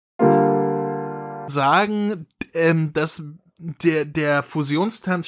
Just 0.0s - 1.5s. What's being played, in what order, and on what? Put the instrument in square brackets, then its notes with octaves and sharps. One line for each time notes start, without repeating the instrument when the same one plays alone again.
[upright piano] D3 G3 A#3 F4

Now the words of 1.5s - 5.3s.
sagen, ähm, dass der, der Fusionstanz